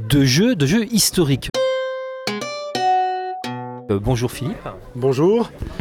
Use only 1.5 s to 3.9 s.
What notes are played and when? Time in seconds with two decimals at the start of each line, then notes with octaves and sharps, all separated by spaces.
1.54 C5
2.27 G#3
2.41 D5
2.75 F#4
3.44 B2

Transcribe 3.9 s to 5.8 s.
Bonjour Philippe. Bonjour.